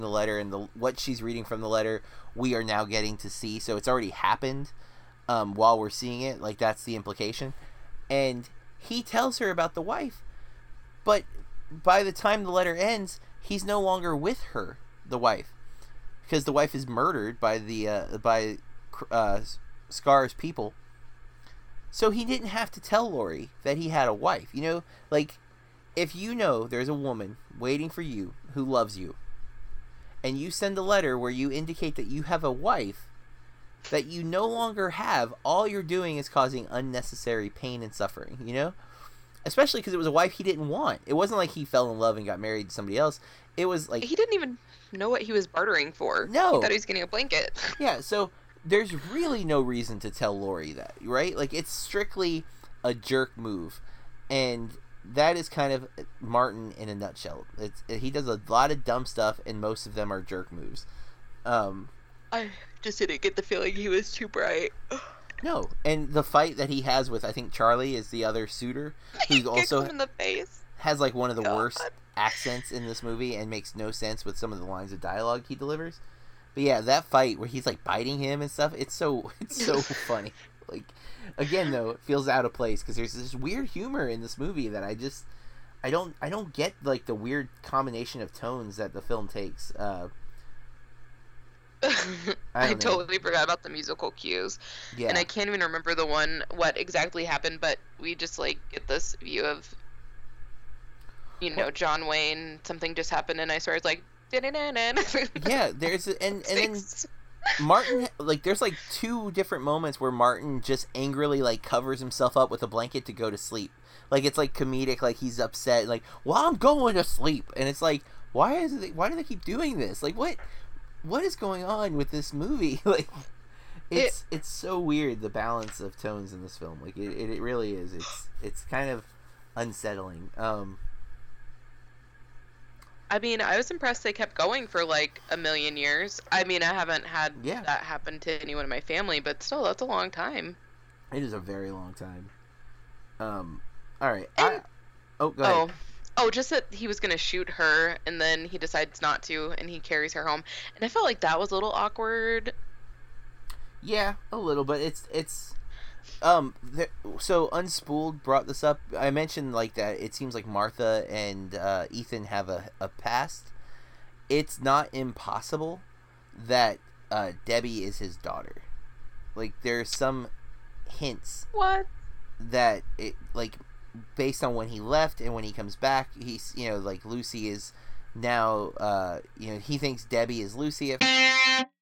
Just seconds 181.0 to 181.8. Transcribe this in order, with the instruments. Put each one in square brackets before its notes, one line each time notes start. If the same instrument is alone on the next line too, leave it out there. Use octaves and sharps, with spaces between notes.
[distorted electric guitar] C4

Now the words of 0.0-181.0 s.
the letter, and the what she's reading from the letter we are now getting to see. So it's already happened um, while we're seeing it. Like that's the implication. And he tells her about the wife, but by the time the letter ends, he's no longer with her, the wife, because the wife is murdered by the uh, by uh, Scar's people. So he didn't have to tell Laurie that he had a wife. You know, like if you know there's a woman waiting for you who loves you, and you send a letter where you indicate that you have a wife that you no longer have, all you're doing is causing unnecessary pain and suffering, you know? Especially because it was a wife he didn't want. It wasn't like he fell in love and got married to somebody else. It was like. He didn't even know what he was bartering for. No. He thought he was getting a blanket. Yeah, so there's really no reason to tell Laurie that, right? Like it's strictly a jerk move, and that is kind of Martin in a nutshell. It's he does a lot of dumb stuff, and most of them are jerk moves. Um, I just didn't get the feeling he was too bright. no, and the fight that he has with I think Charlie is the other suitor, who also in the face. has like one of the God. worst accents in this movie and makes no sense with some of the lines of dialogue he delivers. But yeah, that fight where he's like biting him and stuff, it's so it's so funny. Like again though, it feels out of place because there's this weird humor in this movie that I just I don't I don't get like the weird combination of tones that the film takes. Uh, I, I totally forgot about the musical cues. Yeah. And I can't even remember the one what exactly happened, but we just like get this view of you know, John Wayne, something just happened and I swear it's like yeah, there's and and then Martin like there's like two different moments where Martin just angrily like covers himself up with a blanket to go to sleep. Like it's like comedic, like he's upset, like well I'm going to sleep, and it's like why is it? Why do they keep doing this? Like what? What is going on with this movie? Like it's it, it's so weird the balance of tones in this film. Like it, it, it really is. It's it's kind of unsettling. Um, I mean, I was impressed they kept going for like a million years. I mean, I haven't had yeah. that happen to anyone in my family, but still, that's a long time. It is a very long time. Um, all right. And, I, oh, go ahead. Oh, just that he was gonna shoot her, and then he decides not to, and he carries her home. And I felt like that was a little awkward. Yeah, a little, but it's it's um, there, so Unspooled brought this up. I mentioned like that. It seems like Martha and uh, Ethan have a, a past. It's not impossible that uh, Debbie is his daughter. Like there's some hints. What? That it like based on when he left and when he comes back, he's you know like Lucy is now uh, you know he thinks Debbie is Lucy at